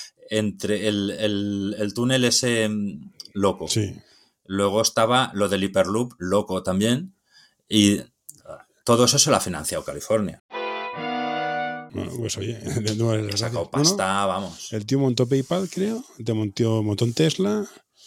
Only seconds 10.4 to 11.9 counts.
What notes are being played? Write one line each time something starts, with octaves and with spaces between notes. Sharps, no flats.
F3 A3 F4 G4 B4
D#3 B3 D5 F5 F#5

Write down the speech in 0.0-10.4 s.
entre el, el- el túnel ese mm, loco, Sí. Luego estaba lo del Hyperloop loco también, y todo eso se lo ha financiado California.